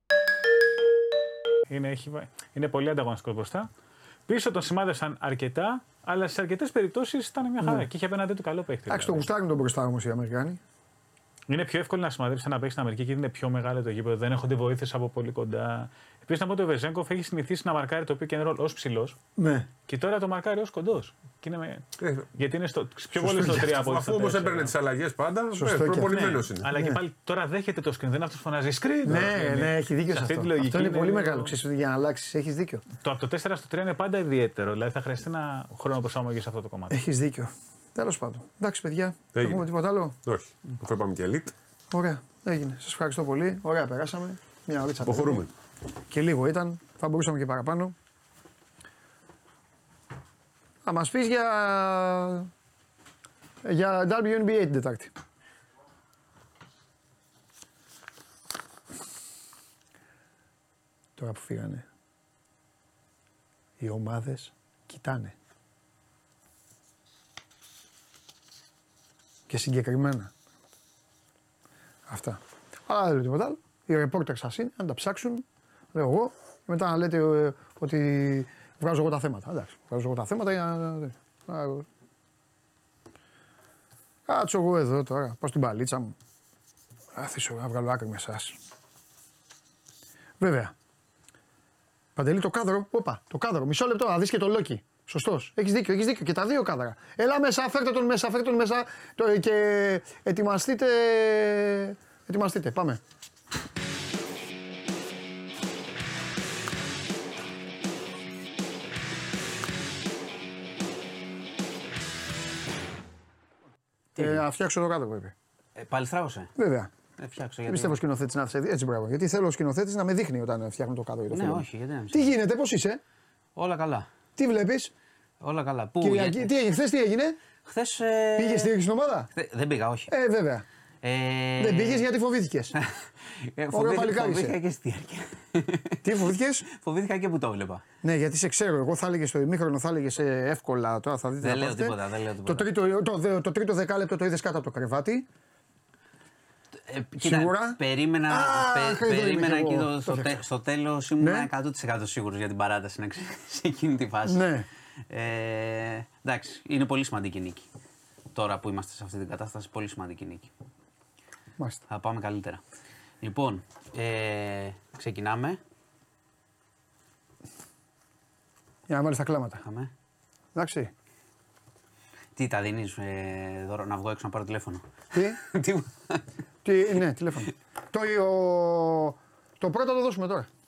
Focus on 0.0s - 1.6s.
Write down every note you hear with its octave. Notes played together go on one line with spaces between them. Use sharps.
D5 G#6
G#6
A#4 A6
G#6
A#4
D5
A#4